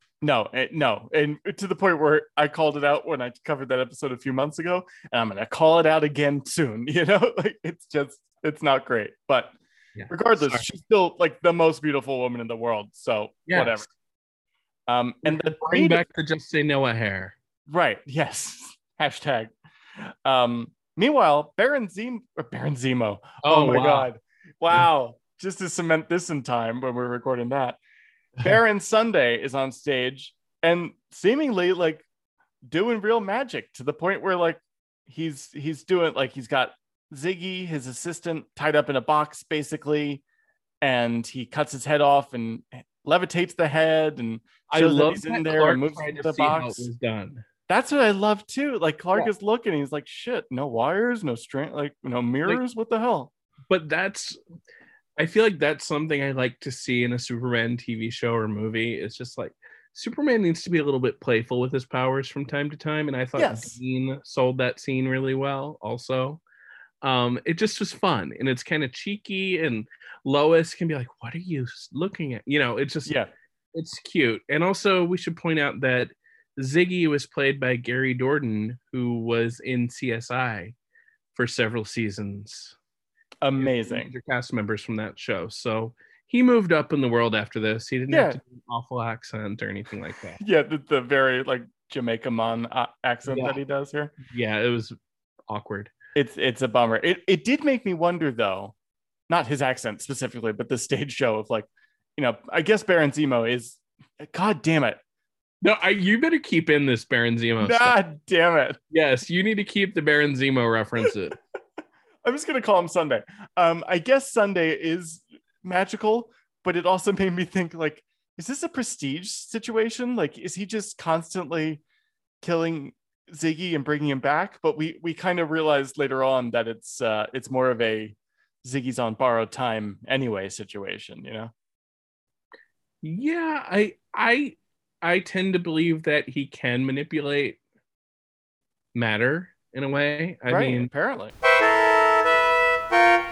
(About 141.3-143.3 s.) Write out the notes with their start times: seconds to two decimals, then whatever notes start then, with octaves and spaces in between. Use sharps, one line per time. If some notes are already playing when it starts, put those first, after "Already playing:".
141.44 B4 C5 E5 G5 C#6
141.61 E4 A4 A#4
142.25 B4 E5
142.92 F4 A#4 G5 C#6